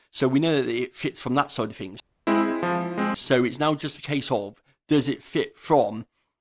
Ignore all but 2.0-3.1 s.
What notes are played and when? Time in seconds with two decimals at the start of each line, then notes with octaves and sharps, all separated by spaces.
2.27 G#3 C4 E4
2.63 F3
2.98 G#3 C4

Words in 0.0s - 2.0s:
So we know that it fits from that side of things.